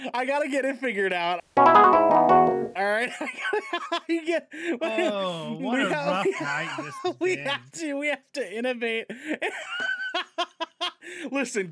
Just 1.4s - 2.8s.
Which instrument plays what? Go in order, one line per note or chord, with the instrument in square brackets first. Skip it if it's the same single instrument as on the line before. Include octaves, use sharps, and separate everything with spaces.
[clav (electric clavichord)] B2 C#4
E4
G#3 B3 G#4
F#4
G#2 E4
E3 B3 D#4
E2 F#4
C#3 F#3 A#3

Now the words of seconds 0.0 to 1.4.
I gotta get it figured out.